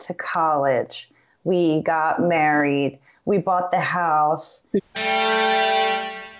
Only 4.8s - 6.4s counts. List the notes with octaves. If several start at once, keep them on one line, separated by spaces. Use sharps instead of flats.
G3 A3 G5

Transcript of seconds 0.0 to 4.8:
to college, we got married, we bought the house